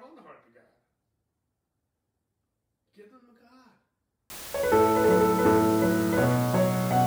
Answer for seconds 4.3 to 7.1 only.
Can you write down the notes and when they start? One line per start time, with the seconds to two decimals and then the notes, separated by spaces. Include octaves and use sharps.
4.54 C#5
4.63 B4
4.72 A2 A4
4.96 B4
5.04 A4
5.08 F#3 B4
5.20 A4
5.39 B4
5.45 A2 A4
5.81 F#3 B4
6.12 B4
6.17 B2 C#5
6.54 F#3 C#5
6.91 B2 F#5